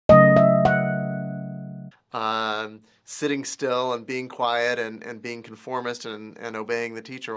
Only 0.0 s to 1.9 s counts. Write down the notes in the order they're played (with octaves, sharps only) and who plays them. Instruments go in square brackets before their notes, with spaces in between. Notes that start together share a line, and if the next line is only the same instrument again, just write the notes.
[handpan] C#3 F#3 A3 D#5
E5
F#5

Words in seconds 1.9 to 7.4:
um, sitting still and being quiet and, and being conformist and, and obeying the teacher